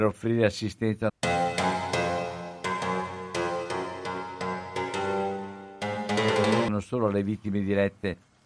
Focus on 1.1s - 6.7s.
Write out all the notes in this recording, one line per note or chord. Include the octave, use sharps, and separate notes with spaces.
F2
F#2
F2
F#2
F#2
F2
F#2
F#2
F#2
F#2
G2
G#2
G#2
A2
G2
G#2
A2
A#2